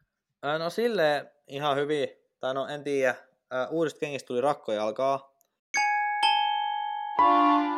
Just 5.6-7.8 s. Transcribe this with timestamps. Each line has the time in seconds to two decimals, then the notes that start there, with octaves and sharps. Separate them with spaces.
5.74 G#5 G#6 C#7
6.23 G#5 A5 G7
7.19 D4 F4 B5 C#6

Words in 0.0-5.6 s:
No sille ihan hyvin, tai no en tiedä, uudesta kengistä tuli rakkojalkaa.